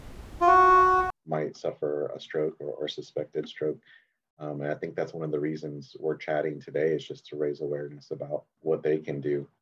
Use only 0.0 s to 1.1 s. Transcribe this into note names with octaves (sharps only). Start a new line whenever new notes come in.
F4
F#4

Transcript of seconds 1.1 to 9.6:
might suffer a stroke or, or suspected stroke um, and I think that's one of the reasons we're chatting today is just to raise awareness about what they can do.